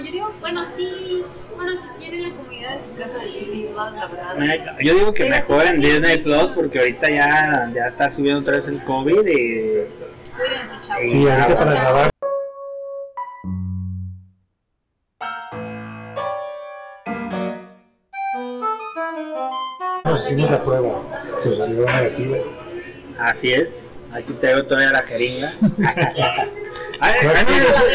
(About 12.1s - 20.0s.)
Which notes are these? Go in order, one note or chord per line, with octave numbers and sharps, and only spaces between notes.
C#5
B5
F#2
F5 F#5 A#5 E6 F6 G6
A1
C#5 D5 G5 B5
C#2 G2 A#3 F5 B6 D#7
F#3 A#3 F#4 D5 D#5 F5
G5
B3
A4
D#6
E4
D#4
C4
C6
F#4